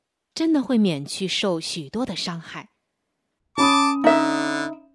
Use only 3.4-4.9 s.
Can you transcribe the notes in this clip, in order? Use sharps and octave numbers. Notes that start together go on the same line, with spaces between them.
C#4 A5 B5 D6 D#6
D3 D#4 E5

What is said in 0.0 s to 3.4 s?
真的会免去受许多的伤害。